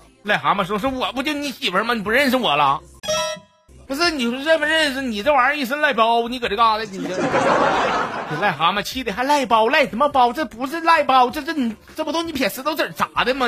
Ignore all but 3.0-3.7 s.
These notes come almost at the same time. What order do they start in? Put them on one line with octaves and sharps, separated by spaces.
G#5 D#5 E5 B5